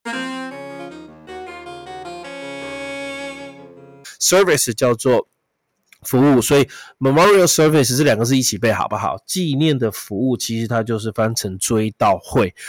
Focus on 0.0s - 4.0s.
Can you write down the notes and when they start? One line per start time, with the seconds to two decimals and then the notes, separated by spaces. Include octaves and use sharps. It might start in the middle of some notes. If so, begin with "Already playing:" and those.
0.06 A#3
0.13 F3 C4
0.32 F3
0.51 C#3 C#4
0.70 F3
0.78 F4
0.90 D#2 D#4
1.08 D#2
1.27 D#2 F#4
1.46 D#2 F4
1.65 C#3 F4
1.84 D#2 F#4
2.03 F3 F4
2.23 F3 C#4
2.42 C#3
2.61 D#2
2.80 C#3
2.99 D#2
3.19 F3
3.38 C#3
3.56 F2
3.75 C#3